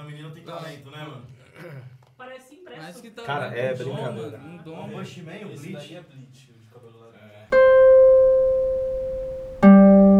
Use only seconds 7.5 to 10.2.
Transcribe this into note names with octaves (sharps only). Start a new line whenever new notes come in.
C5
G3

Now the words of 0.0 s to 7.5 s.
O menino tem talento, né, mano? Parece impresso. Que tá Cara, um é brincadeira. Um dom. Bushman, o Esse Bleach. daí é Bleach, o de cabelo laranja.